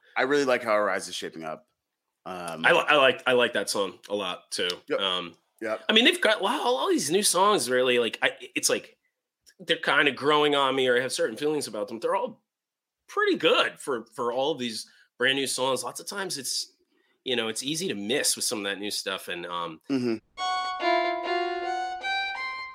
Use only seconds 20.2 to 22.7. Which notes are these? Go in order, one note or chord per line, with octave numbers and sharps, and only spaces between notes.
F#5 C#6
E4 F4
F4 F#4
F#5
G5
C6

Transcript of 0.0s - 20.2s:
I really like how Arise is shaping up. Um, I, I like I like that song a lot too. Yep. Um, Yep. I mean, they've got wow, all these new songs. Really, like I, it's like they're kind of growing on me, or I have certain feelings about them. They're all pretty good for for all of these brand new songs. Lots of times, it's you know it's easy to miss with some of that new stuff, and um, mhm.